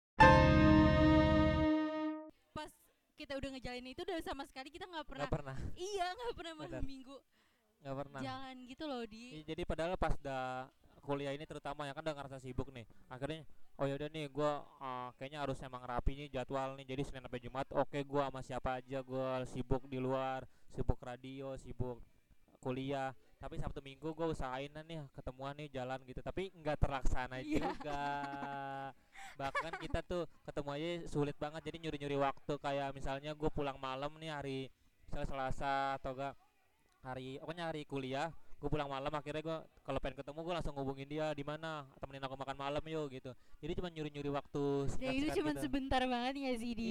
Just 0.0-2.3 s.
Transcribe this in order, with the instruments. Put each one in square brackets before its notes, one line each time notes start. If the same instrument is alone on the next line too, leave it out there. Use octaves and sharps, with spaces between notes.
[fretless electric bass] E1 C#2 [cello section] D#4 [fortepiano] C5 A5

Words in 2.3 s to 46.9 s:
pas kita udah ngejalanin itu udah sama sekali kita nggak pernah, pernah. Iya nggak pernah malam minggu. Nggak pernah. Jalan gitu loh di. Iya, jadi padahal pas udah kuliah ini terutama ya kan udah ngerasa sibuk nih. Akhirnya oh yaudah nih gua ah, kayaknya harus emang rapi nih jadwal nih. Jadi Senin sampai Jumat oke gua sama siapa aja gua sibuk di luar sibuk radio sibuk kuliah. Tapi Sabtu Minggu gua usahain nih ketemuan nih jalan gitu. Tapi nggak terlaksana Iya. juga. Bahkan kita tuh ketemu aja sulit banget jadi nyuri-nyuri waktu. Kayak misalnya gue pulang malam nih hari misalnya Selasa atau enggak hari pokoknya hari kuliah gue pulang malam akhirnya gue kalau pengen ketemu gue langsung ngubungin dia di mana? Temenin aku makan malam yuk gitu. Jadi cuma nyuri nyuri waktu ya itu cuma gitu. sebentar banget ya sih di?